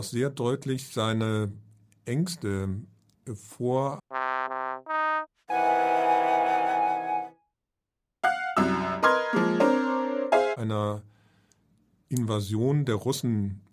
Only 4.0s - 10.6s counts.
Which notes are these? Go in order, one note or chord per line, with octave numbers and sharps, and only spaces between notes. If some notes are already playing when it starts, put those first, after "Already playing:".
C3
C3
D#4
C3 D#3 E3 F#5 G#5
F5 F#5 F#6
C2 F#2 E6
A#4 B4 D#5 C6 F6 G#6
F3 G#3 A#3
C4 D4 A#4 C5 C#5
G#4 C5 E5 F5 G#5